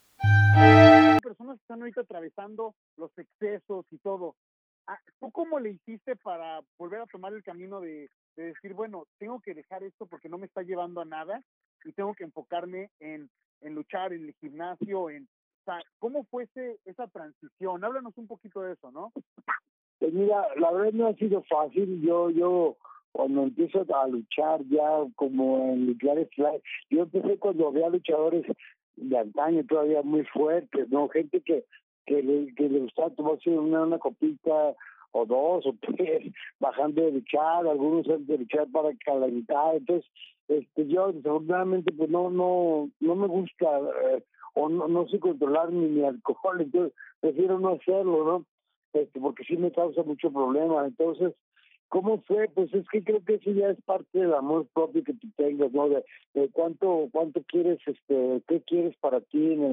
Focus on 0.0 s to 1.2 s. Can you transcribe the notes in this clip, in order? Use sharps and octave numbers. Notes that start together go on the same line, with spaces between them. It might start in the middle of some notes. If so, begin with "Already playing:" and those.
G#2 G5
D#4 A4 E5 G5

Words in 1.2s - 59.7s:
personas que están ahorita atravesando los excesos y todo. Ah, ¿Tú cómo le hiciste para volver a tomar el camino de, de decir, bueno, tengo que dejar esto porque no me está llevando a nada y tengo que enfocarme en, en luchar, en el gimnasio, en... O sea, ¿cómo fue ese, esa transición? Háblanos un poquito de eso, ¿no? Pues mira, la verdad no ha sido fácil. Yo, yo, cuando empiezo a luchar ya como en lugares, yo empecé cuando había luchadores de antaño todavía muy fuertes, ¿no? Gente que, que, le, que le gustaba tomarse una, una copita o dos o tres, bajando de luchar, algunos de luchar para calentar. Entonces, este, yo desafortunadamente pues no, no, no me gusta eh, o no, no sé controlar ni mi alcohol, entonces prefiero no hacerlo, ¿no? Este, porque sí me causa mucho problema. Entonces, ¿cómo fue? Pues es que creo que eso ya es parte del amor propio que tú tengas, ¿no? De, de cuánto, cuánto quieres, este, qué quieres para ti en el